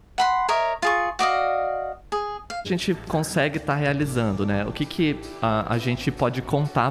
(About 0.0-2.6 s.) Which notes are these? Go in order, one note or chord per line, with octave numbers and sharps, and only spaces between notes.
F#5 B5 C6
A#4 C#5 D#5 E5
F4 G#4 C#6
F#4 D5 D#5 F5
G#4
F5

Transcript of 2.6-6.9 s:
gente consegue estar tá realizando, né? O que, que a, a gente pode contar